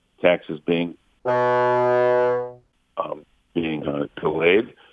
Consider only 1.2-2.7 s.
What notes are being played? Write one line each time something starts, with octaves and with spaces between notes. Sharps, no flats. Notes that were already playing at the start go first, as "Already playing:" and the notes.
B2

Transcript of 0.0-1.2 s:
taxes being